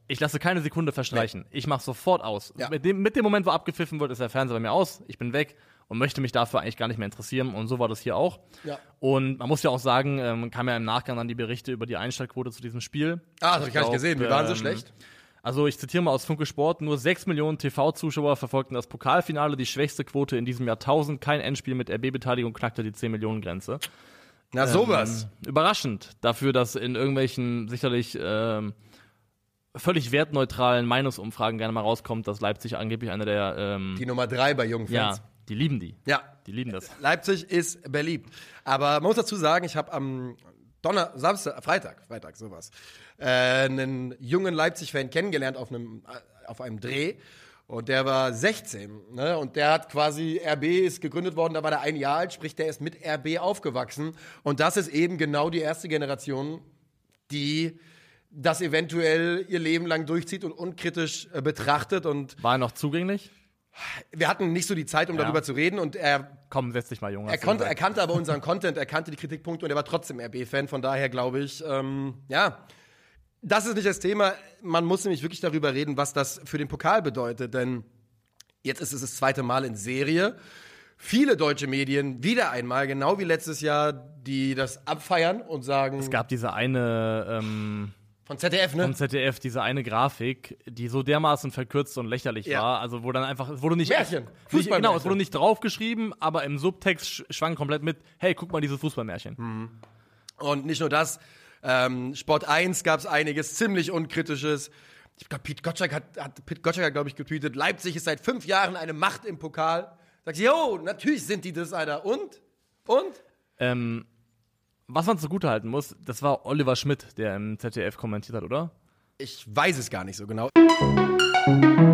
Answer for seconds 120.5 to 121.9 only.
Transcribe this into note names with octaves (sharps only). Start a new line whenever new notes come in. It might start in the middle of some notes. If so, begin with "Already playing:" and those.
E4
B5
C#2
F#4
F6
F#5
C#3
D#4
E3